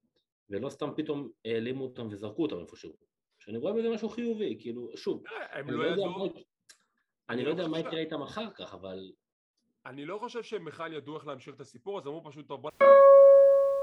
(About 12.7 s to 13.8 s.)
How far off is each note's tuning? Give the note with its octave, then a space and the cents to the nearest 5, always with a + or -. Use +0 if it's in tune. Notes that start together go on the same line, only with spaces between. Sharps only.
C#5 -5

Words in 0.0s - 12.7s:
ולא סתם פתאום העלימו אותם וזרקו אותם איפשהו. שאני רואה בזה משהו חיובי, כאילו, שוב, הם לא, לא ידעו... אני לא יודע מה יקרה איתם אחר כך, אבל... אני לא חושב שהם בכלל ידעו איך להמשיך את הסיפור, אז אמרו פשוט, טוב בוא